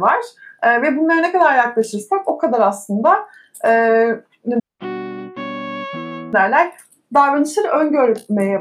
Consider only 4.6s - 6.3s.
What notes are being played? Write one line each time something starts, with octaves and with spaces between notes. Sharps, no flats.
B2 G3 B3 D4 F#4
B2 G3 B3 D4 C#5
E3 B3 E4